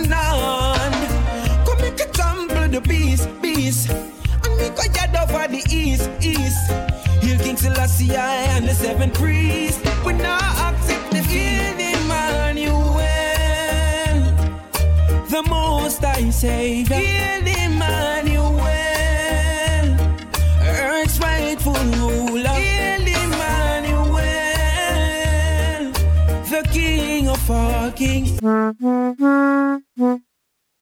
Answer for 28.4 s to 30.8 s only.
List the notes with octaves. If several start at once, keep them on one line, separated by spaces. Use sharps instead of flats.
A3
B3
C#4
B3